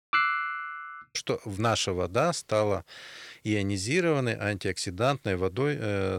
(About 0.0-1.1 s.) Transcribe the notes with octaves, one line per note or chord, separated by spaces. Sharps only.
D6 E6 F#6 C7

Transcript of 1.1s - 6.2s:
что в наша вода стала ионизированной антиоксидантной водой э,